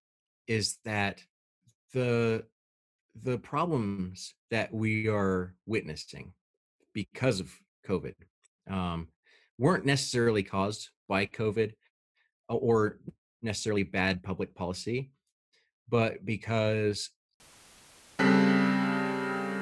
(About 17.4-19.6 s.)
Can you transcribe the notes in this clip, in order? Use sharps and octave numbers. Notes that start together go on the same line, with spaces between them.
C#3 G3 C4 A4 F#6 B6